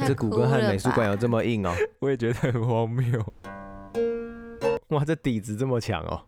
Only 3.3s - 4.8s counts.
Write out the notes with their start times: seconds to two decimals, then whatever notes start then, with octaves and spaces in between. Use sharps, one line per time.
3.44 G2
3.95 A#3
4.61 C#3 A3 A#4 D5 A5 A#5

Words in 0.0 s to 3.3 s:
这古根汉美术馆有这么硬哦？我也觉得很荒谬。